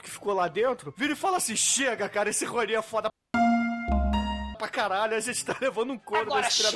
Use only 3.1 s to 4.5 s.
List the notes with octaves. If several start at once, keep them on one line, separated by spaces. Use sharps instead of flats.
A#3 F5
C2 G#3
A#5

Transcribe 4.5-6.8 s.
pra caralho, a gente tá levando um couro Agora desse filho